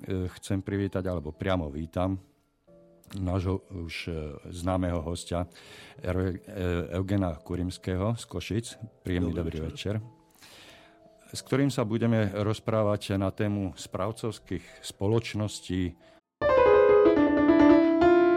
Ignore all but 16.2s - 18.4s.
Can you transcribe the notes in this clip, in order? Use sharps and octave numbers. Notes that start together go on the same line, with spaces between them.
D5
C5
B4
G#4
C5
G#4
E4
D4
D4
D4
E4
D4
E4
F4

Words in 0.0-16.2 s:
chcem privítať, alebo priamo vítam nášho už e, známeho hostia e, Eugena Kurimského z Košic. Príjemný dobrý, dobrý večer. večer. S ktorým sa budeme rozprávať na tému správcovských spoločností